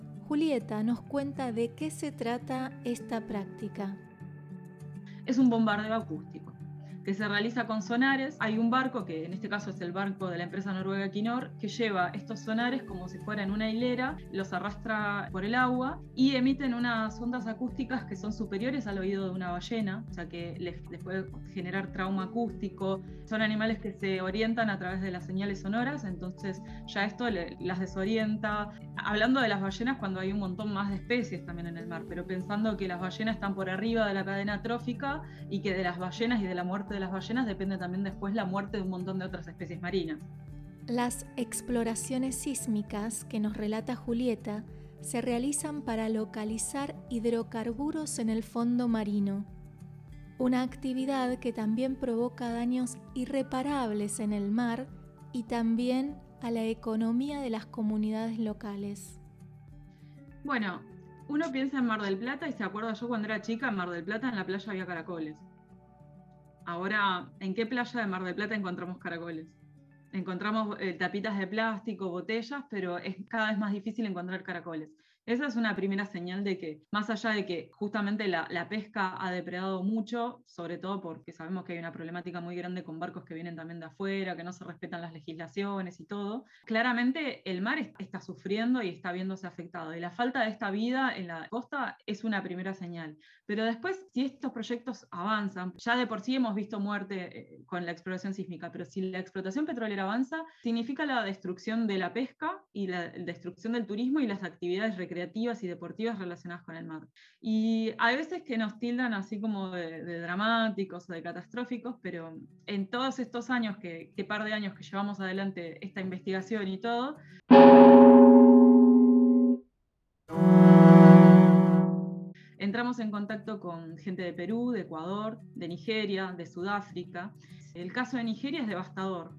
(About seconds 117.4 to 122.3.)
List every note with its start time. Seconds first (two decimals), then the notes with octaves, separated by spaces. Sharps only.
117.51 B3 C4 G4 G#4 C#5 G#5
120.33 E3 F#3